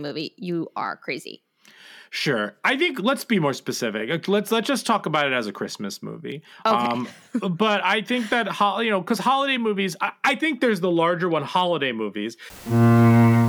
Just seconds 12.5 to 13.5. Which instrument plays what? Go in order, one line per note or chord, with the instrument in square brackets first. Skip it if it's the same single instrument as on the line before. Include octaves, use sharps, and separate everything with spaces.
[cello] A#2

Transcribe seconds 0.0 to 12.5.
movie, you are crazy. Sure. I think let's be more specific. Let's let's just talk about it as a Christmas movie. Um, but I think that ho- you know because holiday movies, I, I think there's the larger one, holiday movies.